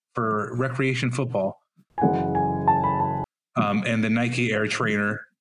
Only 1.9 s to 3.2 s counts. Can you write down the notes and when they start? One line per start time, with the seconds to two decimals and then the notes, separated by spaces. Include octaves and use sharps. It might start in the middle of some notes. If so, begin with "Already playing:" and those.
1.98 G#5
2.01 F#1 F#2 C#3 E3 F#5
2.35 G#5
2.68 A5
2.84 B5
3.00 A5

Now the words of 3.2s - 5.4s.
um, and the Nike Air Trainer.